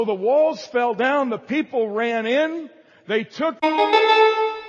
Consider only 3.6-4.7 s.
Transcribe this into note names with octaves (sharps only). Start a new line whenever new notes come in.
D#4
G#4
A4
A4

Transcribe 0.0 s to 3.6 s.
the walls fell down, the people ran in, they took